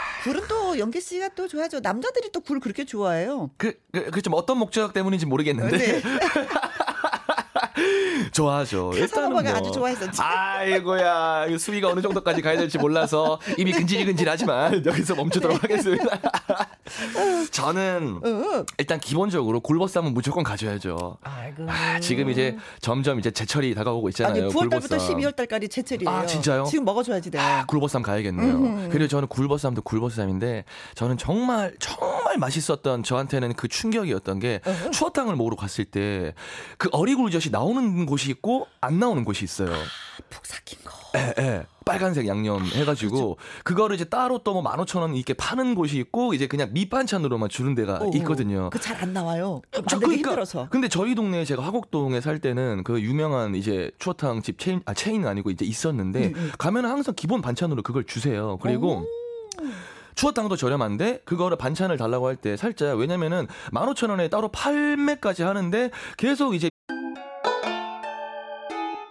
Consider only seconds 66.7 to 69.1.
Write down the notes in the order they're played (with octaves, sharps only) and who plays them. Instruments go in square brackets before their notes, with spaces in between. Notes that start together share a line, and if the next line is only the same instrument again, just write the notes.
[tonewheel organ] C4 E4 G#5 [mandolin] G6
[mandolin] C#4 [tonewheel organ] F#5
[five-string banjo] A4 B4
[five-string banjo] A3 F4 [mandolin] A4
[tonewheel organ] D5 G#5 G6 [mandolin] A5
[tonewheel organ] E4 [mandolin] G#4 A4 F#5